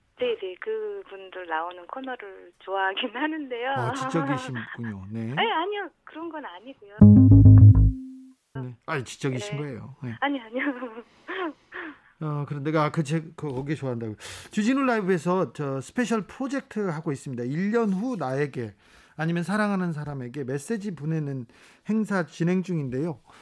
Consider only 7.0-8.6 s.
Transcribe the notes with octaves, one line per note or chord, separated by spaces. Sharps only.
G#2 G#3
G#2 C4
G#1 C#4
G#2 C4
G#2
G#1